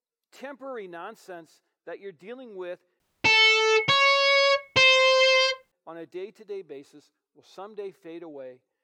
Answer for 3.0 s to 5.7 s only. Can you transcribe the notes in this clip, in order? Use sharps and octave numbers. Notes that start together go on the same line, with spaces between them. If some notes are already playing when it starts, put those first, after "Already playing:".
A4
C#5
C5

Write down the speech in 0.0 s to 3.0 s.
temporary nonsense that you're dealing with